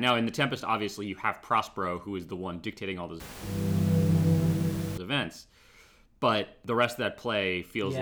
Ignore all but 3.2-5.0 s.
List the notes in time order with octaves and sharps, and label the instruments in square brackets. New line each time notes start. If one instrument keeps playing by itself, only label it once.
[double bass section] G1 G2 E3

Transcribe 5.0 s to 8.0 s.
events, but the rest of that play feels Yeah.